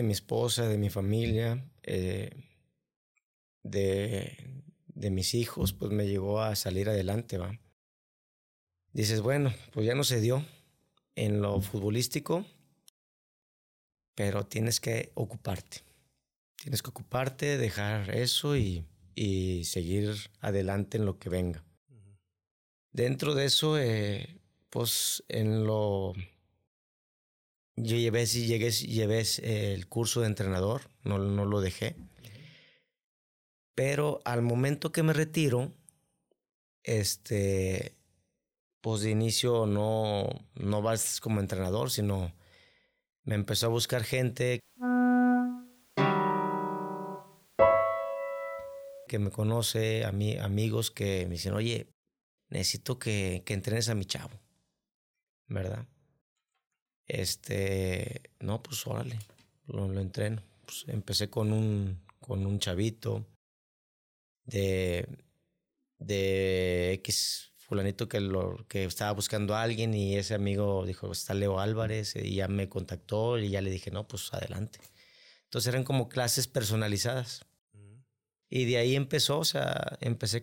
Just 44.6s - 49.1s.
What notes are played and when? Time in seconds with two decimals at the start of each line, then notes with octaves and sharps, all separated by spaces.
44.79 B3
45.97 D#3 F#3 G3
47.59 C#5 E5 B5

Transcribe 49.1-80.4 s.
que me conoce, a mí, amigos que me dicen, oye, necesito que, que entrenes a mi chavo, ¿verdad? Este, no, pues órale, lo, lo entreno. Pues empecé con un, con un chavito de, de X fulanito que, lo, que estaba buscando a alguien y ese amigo dijo, está Leo Álvarez y ya me contactó y ya le dije, no, pues adelante. Entonces eran como clases personalizadas. Y de ahí empezó, o sea, empecé